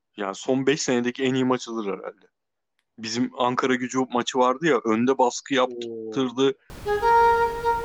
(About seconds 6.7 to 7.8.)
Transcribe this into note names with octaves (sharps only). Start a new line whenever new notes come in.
G#4
A#4
A#4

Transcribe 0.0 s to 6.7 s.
yani son 5 senedeki en iyi maçıdır herhalde. Bizim Ankara gücü maçı vardı ya önde baskı yaptırdı.